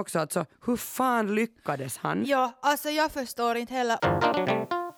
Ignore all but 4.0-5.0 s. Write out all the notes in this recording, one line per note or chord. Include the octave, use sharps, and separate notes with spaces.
G1 E2 F3 D4 A#4
A#3 D4 D#4 F4 A#4
F#3 D4
C3 G3 A3
F4